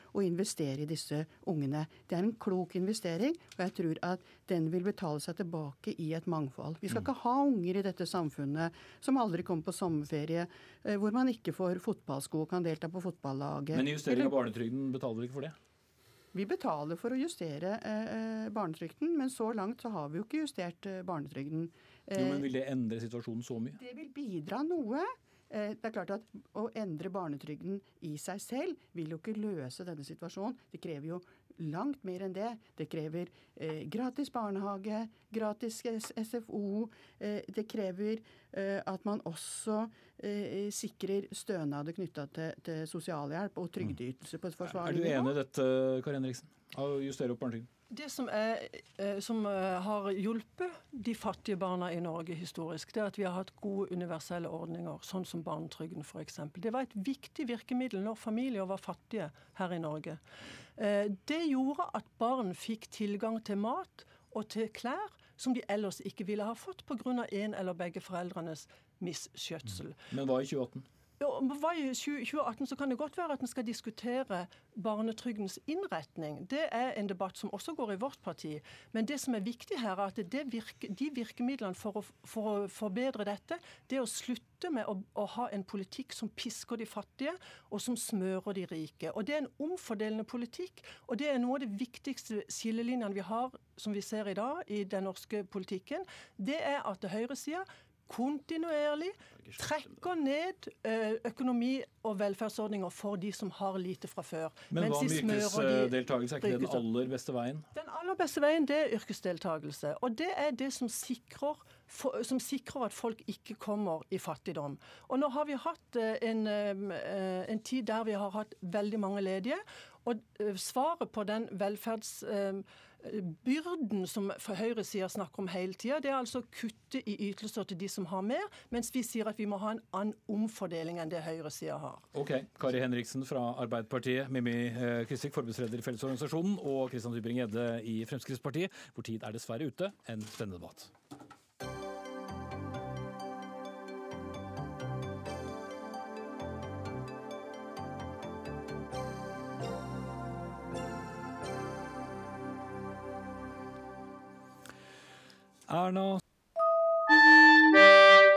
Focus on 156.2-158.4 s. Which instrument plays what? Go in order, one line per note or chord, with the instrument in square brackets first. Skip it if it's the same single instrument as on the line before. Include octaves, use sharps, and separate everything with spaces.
[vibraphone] E5 D#6
[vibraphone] D#4 A4 [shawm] A5
[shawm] G4 [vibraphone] D5 D6